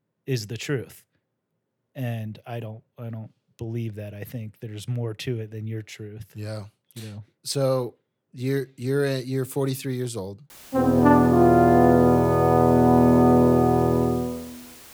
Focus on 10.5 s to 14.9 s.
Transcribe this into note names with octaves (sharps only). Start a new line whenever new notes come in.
E2 B2 B3 C4
D4
F4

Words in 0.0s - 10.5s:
is the truth. And I don't, I don't believe that. I think there's more to it than your truth. Yeah. You know, So You're you're at, you're 43 years old.